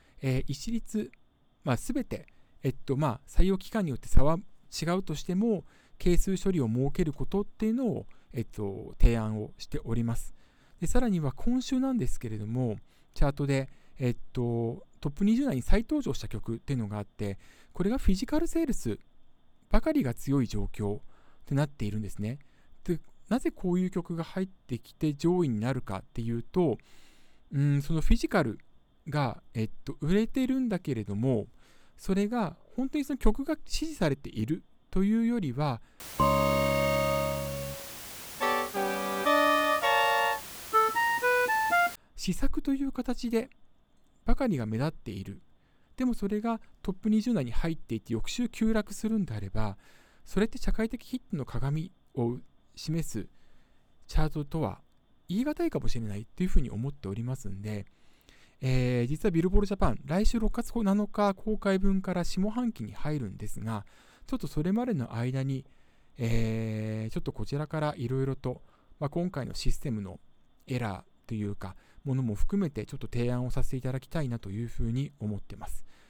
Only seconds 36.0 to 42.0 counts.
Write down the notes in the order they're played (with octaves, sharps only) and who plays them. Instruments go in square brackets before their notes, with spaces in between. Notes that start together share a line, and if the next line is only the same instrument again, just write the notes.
[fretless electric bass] C#2 [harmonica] D#4 [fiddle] C#5 [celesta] C6
[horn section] B3 G4 A4 C#5 D5 A5
G3 B3 C#4 G4
D4 D5 D#5
A#4 C#5 D5 F5 A5 A#5
[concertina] A4
A#5
B4
A5
F5